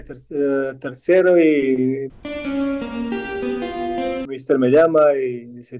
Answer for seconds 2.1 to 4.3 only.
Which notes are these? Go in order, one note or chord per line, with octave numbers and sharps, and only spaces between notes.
D4
C#4
A#3
G4
B3
F4
C4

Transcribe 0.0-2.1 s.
ter eh, tercero y